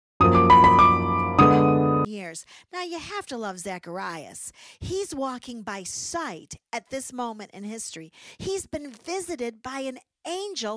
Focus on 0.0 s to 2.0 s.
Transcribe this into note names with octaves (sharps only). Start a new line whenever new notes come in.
F#2 F3 A#3 D#6
D6
B5
B5
D6
D3 G#3 B3 D#6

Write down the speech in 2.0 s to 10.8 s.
years. Now you have to love Zacharias. He's walking by sight at this moment in history. He's been visited by an angel